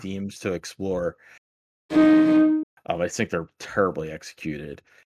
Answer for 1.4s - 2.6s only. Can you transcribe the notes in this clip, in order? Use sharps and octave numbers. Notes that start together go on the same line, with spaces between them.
D#4